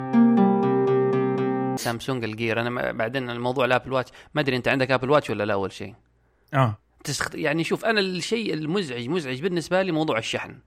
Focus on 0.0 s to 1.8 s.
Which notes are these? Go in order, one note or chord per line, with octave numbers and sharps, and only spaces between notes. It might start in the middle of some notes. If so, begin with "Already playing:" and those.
Already playing: C3
A#3
G3
C3
C3
C3
C3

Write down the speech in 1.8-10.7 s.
Samsung ال Gear. أنا بعدين الموضوع ال Apple Watch ما أدري أنت عندك Apple Watch ولا لا أول شيء؟ آه. تستخد... يعني شوف أنا الشيء المزعج مزعج بالنسبة لي موضوع الشحن.